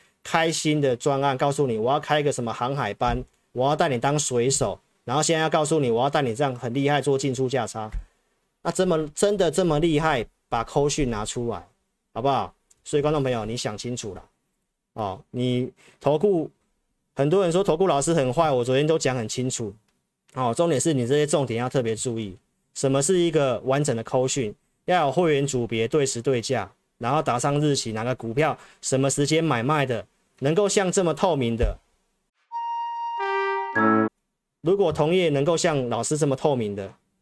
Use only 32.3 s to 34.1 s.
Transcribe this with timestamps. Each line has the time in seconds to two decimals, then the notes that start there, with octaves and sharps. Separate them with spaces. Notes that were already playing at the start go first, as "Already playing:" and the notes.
32.52 A#5
33.20 G4
33.75 A2 C#4 E6 G#6